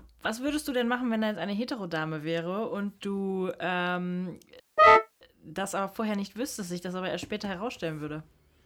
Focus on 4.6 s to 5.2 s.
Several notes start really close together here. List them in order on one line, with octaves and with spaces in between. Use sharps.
D#5 E5 A4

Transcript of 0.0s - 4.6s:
Was würdest du denn machen, wenn da jetzt eine Heterodame wäre und du ähm,